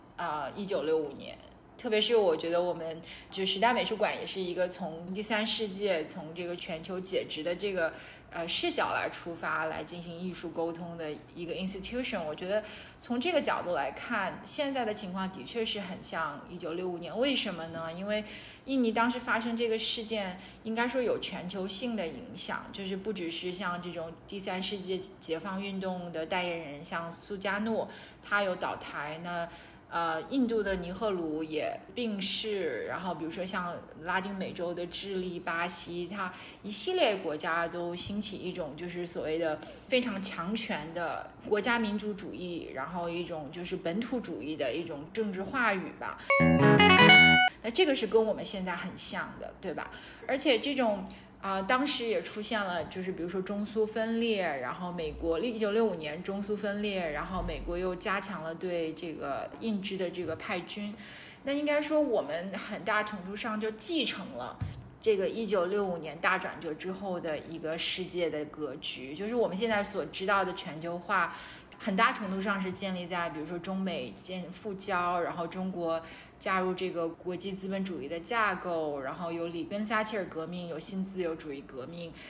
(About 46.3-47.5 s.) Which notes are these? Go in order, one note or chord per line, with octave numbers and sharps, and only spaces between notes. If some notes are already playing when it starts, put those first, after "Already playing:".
Already playing: C#5
E2
C#3 E3 G#3
F#2 G#4
F#4
E3 G#3 B4
F#5
E2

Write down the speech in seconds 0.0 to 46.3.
啊，一九六五年，特别是我觉得我们就时代美术馆也是一个从第三世界、从这个全球解职的这个。呃，视角来出发来进行艺术沟通的一个 institution，我觉得 从这个角度来看，现在的情况的确是很像一九六五年。为什么呢？因为印尼当时发生这个事件，应该说有全球性的影响，就是不只是像这种第三世界解放运动的代言人，像苏加诺，他有倒台那。呃，印度的尼赫鲁也病逝，然后比如说像拉丁美洲的智利、巴西，它一系列国家都兴起一种就是所谓的非常强权的国家民主主义，然后一种就是本土主义的一种政治话语吧。